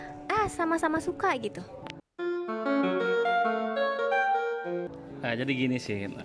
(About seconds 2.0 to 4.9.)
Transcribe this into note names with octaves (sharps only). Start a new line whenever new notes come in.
F4
A3
C#4
F#3
A#4
F5
A3
C#5
A#4
G5
A#4
F3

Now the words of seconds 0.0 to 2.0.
ah sama-sama suka gitu?